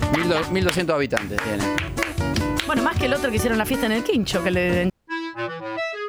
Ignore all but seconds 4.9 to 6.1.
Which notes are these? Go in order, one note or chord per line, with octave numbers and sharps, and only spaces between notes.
E4
A#2
E3
A2
E5
G#4